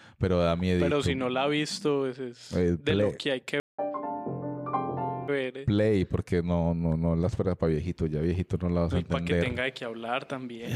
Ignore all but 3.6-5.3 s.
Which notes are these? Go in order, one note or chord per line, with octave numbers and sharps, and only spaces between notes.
D4 D5 G5
D4 C6
F5 A5
D4
F1
D4
D4
D6
F2 G5 C6
F1
F5 A5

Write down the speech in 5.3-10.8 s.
ver. eh. Play, porque no, no, no la esperas para viejito, ya viejito no la vas a Y para que entender. tenga de qué hablar también.